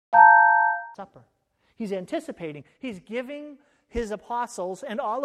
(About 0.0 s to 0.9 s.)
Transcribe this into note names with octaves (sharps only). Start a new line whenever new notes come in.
F5 A5 A#5 G6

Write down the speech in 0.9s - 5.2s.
Supper. He's anticipating, he's giving his apostles and all